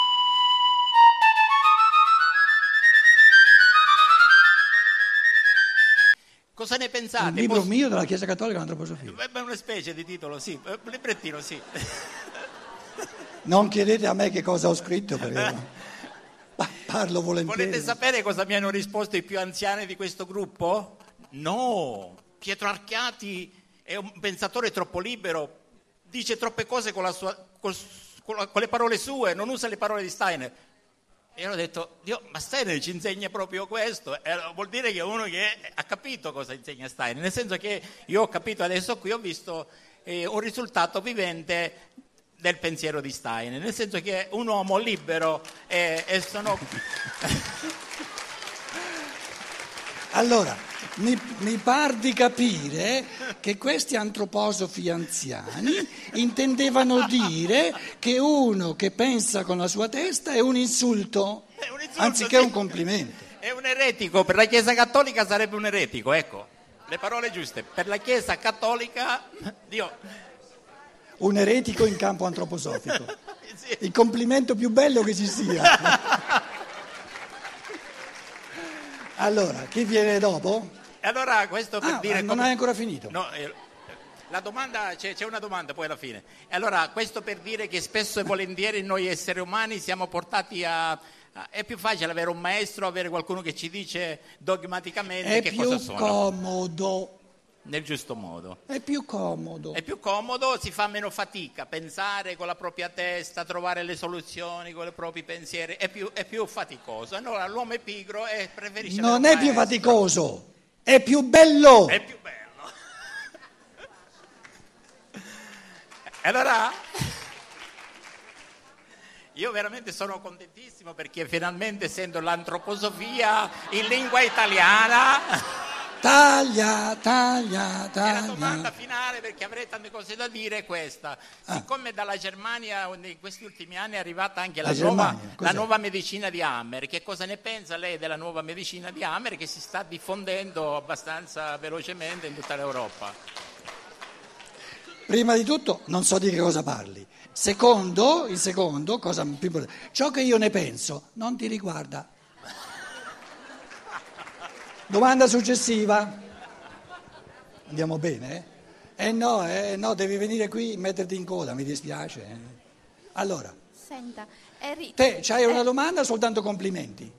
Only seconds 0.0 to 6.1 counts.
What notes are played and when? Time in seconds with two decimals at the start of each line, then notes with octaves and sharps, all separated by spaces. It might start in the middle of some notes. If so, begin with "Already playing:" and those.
Already playing: B5
0.93 A#5
1.21 A5
1.36 A5
1.50 C#6
1.63 D#6
1.77 E6
1.92 D#6
2.06 E6
2.20 F#6
2.34 G#6
2.47 A6
2.61 G#6
2.72 A6
2.82 A#6
2.93 A6
3.04 A#6
3.17 A6
3.31 G6
3.46 G#6
3.59 F#6
3.74 D#6
3.87 D6
3.97 D#6
4.09 E6
4.18 F6
4.29 G6
4.43 A6
4.56 G#6
4.72 A#6
4.85 A6
4.99 G#6
5.12 A6
5.23 A#6
5.34 A6
5.44 G#6
5.55 G6
5.76 A6
5.96 G#6